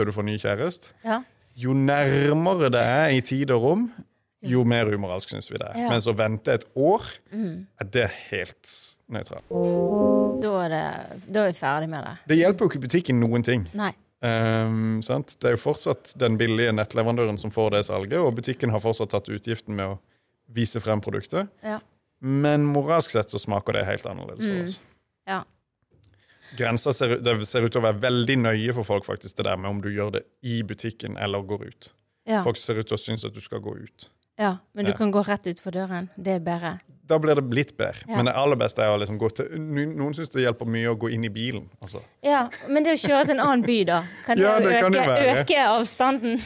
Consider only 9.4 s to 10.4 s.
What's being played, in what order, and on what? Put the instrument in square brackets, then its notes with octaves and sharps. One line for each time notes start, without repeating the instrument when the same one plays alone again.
[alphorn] F3 [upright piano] A#4
[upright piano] G4
[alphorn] G#3
[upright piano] C4
C4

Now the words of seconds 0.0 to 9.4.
til du får ny kjæreste ja. jo nærmere det er i tid og rom, jo mer umoralsk syns vi det er. Ja. Mens å vente et år, er det helt nøytralt.